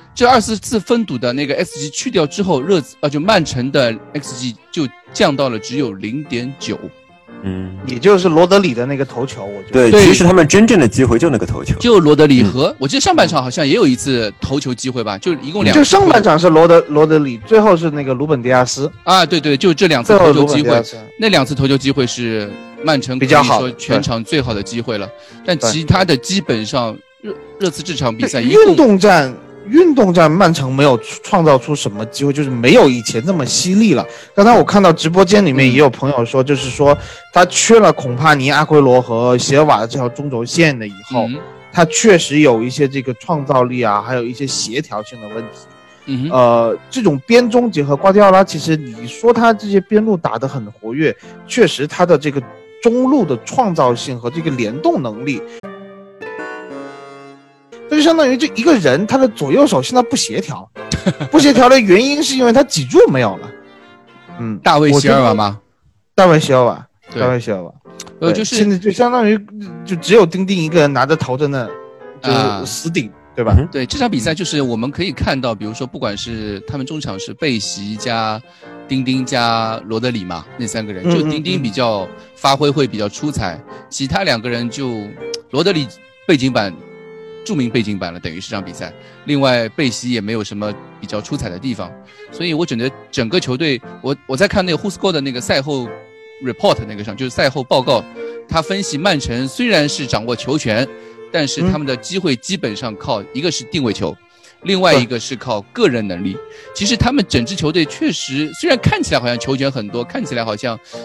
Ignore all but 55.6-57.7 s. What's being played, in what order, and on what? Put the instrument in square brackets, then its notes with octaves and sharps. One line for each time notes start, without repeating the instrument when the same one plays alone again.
[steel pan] G3 D5 D#5
[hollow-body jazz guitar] A4 B4
[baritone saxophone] F#3 [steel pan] D#4
[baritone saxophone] C#3 [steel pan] C#4